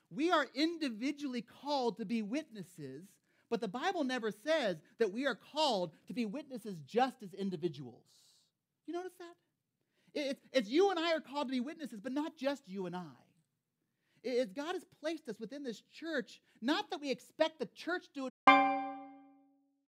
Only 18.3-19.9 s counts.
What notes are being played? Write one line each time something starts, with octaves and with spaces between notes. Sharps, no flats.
C#4 G5 C6 D6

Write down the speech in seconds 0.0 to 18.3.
We are individually called to be witnesses, but the Bible never says that we are called to be witnesses just as individuals. You notice that? It's, it's you and I are called to be witnesses, but not just you and I. It's God has placed us within this church, not that we expect the church to